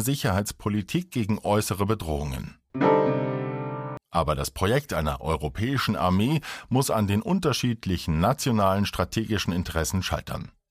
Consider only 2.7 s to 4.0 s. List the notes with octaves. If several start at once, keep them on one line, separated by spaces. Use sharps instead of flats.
C3
D3 G3 C4 D#4 A4
C3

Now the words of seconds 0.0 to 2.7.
Sicherheitspolitik gegen äußere Bedrohungen.